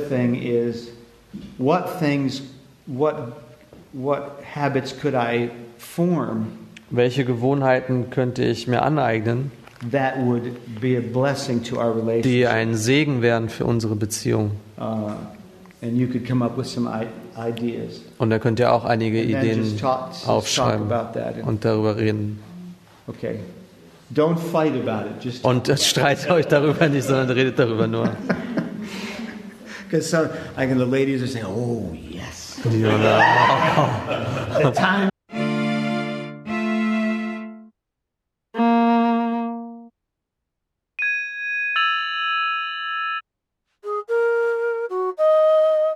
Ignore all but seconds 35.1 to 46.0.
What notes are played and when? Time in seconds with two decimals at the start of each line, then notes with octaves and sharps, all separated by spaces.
35.34 D3 A3 F4 D5 F5
36.45 A3 F4 E5
38.56 A#3
40.99 G#6 D#7
41.76 E6 G#6 A6 F7 F#7
43.84 G#4
44.08 A#4
44.89 F#4
45.17 D#5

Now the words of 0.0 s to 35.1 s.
thing is, what things, what, what habits could I form Welche Gewohnheiten könnte ich mir aneignen, that would be a blessing to our relationship? die ein Segen wären für unsere Beziehung? Uh, and you could come up with some I- ideas. Und da könnt ihr auch einige And Ideen just talk, just talk aufschreiben about that. And- und darüber reden. okay. Don't fight about it. Just Und streitet euch darüber nicht, sondern redet darüber nur. because some, like the ladies are saying, "Oh yes, the time